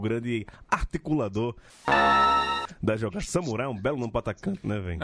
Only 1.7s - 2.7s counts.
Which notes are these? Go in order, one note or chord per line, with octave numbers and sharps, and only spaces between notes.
C#2 A5 A#5 E6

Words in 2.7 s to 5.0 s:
da jogada. Samurai é um belo nome para atacante, né, velho?